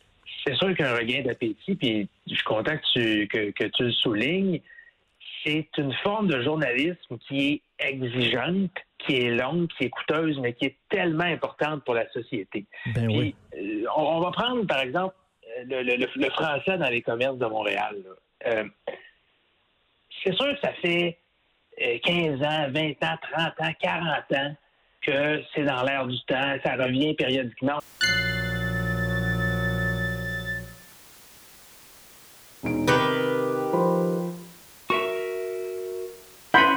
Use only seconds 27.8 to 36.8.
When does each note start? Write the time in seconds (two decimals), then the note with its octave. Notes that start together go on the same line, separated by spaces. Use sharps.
28.01 A#1 F#3 F#6 A6 C7
32.63 E1 D#4 D7
32.87 C3 D#3 G4 B4
33.73 F3 C5 B5
34.90 F#4 A#4 E5 C#6
36.54 C#4 E4 F#5 B5 C6 G6